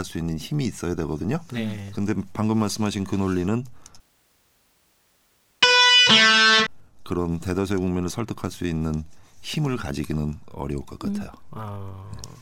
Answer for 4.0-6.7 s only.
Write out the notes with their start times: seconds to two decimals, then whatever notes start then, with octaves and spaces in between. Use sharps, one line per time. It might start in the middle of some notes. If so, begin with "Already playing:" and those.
5.63 B4
6.10 A3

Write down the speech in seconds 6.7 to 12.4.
그런 대다수의 국민을 설득할 수 있는 힘을 가지기는 어려울 것 같아요. 음. 아.